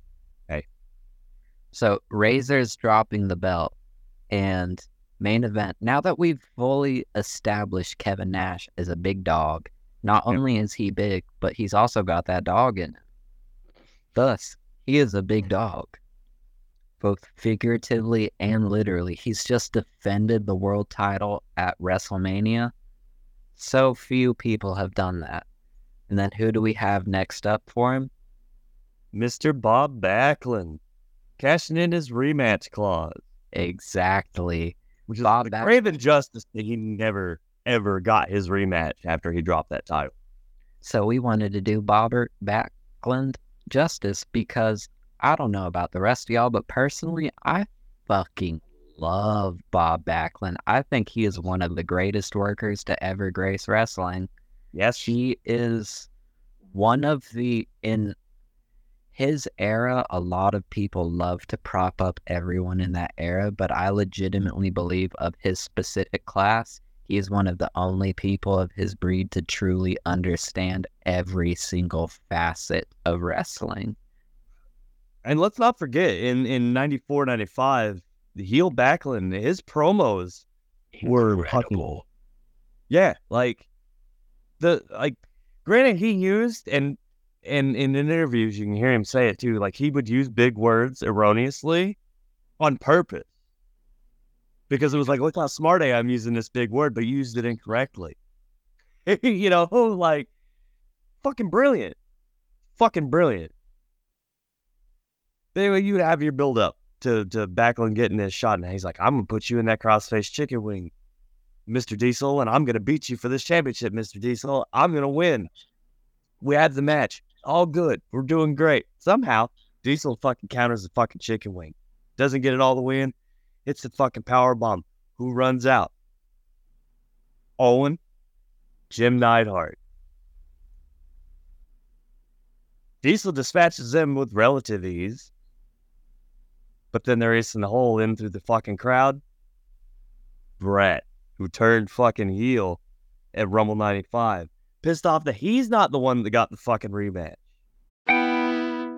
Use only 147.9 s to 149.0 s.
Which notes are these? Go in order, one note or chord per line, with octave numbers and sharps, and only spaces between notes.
B3 E4 F#5 G5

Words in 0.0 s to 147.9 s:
hey. So Razor's dropping the belt and main event. Now that we've fully established Kevin Nash as a big dog, not Yep. only is he big, but he's also got that dog in him. Thus, he is a big dog. Both figuratively and literally. He's just defended the world title at WrestleMania. So few people have done that. And then who do we have next up for him? Mr. Bob Backlund cashing in his rematch clause, Exactly. which is Bob the grave injustice that he never ever got his rematch after he dropped that title. So we wanted to do Bobbert Backlund justice because I don't know about the rest of y'all, but personally, I fucking love Bob Backlund. I think he is one of the greatest workers to ever grace wrestling. Yes, He is one of the in his era. A lot of people love to prop up everyone in that era, but I legitimately believe of his specific class, he is one of the only people of his breed to truly understand every single facet of wrestling. And let's not forget, in in 94, 95, the heel Backlund, his promos were fucking Yeah, like the like granted he used and and in interviews you can hear him say it too, like he would use big words erroneously on purpose. Because it was like, look how smart I am using this big word, but you used it incorrectly. you know, like fucking brilliant. Fucking brilliant. Anyway, you have your build up to to Backlund getting this shot, and he's like, I'm gonna put you in that crossface chicken wing. Mr. Diesel, and I'm to beat you for this championship, Mr. Diesel. I'm to win. We had the match. All good. We're doing great. Somehow, Diesel fucking counters the fucking chicken wing. Doesn't get it all the way in. It's the fucking power bomb. Who runs out? Owen, Jim Neidhart. Diesel dispatches them with relative ease. But then they're racing the hole in through the fucking crowd. Bret who turned fucking heel at Rumble 95. Pissed off that he's not the one that got the fucking rematch.